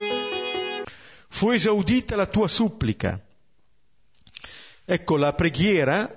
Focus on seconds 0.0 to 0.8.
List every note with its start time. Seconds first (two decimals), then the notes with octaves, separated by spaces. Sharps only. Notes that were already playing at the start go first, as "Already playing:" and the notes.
Already playing: G#3 G#4
0.10 B3
0.32 F#4
0.54 F#4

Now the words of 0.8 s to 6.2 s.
Fu esaudita la tua supplica. Ecco, la preghiera